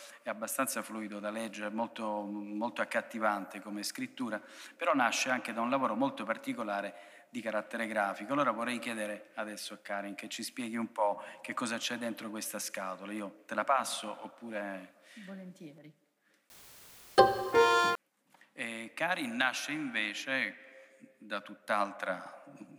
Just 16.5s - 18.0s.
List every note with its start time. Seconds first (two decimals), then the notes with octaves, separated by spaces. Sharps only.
17.18 G4 C5
17.54 F4 A#4